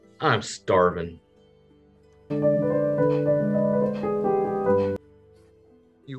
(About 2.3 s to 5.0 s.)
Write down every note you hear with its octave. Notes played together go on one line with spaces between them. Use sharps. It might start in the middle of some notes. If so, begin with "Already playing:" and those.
Already playing: D3 G#3 D5
D5
D3
B4
C5
D3 B4
D5
G#3
D#5
B4
B3 C5
G#4
B3 G4
G4
G2 B4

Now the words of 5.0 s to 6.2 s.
You